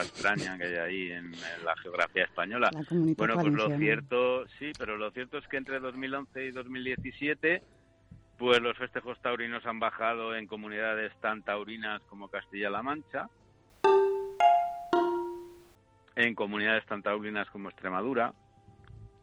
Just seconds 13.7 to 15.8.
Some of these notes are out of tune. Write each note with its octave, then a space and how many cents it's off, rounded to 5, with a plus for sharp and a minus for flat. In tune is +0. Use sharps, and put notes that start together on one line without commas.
G4 +0 A5 +0
F5 +0 G#5 +0
F4 -5 A#5 +25